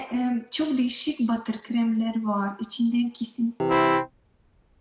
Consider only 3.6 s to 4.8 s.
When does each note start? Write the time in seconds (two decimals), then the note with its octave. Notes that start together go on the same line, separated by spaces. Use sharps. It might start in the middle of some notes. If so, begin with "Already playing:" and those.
Already playing: C3 E3
3.69 C4 E4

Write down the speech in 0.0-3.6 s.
e, çok değişik butter kremler var. İçinde kesin